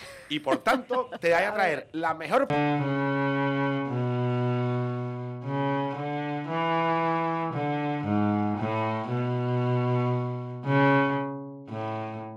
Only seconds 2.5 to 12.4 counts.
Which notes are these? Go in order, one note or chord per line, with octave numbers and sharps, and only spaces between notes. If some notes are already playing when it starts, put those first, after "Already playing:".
Already playing: D3
C#3
B2
C#3
D3
E3
D3
G#2
A2
B2
C#3
A2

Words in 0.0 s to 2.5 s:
Y por tanto, te voy a traer la mejor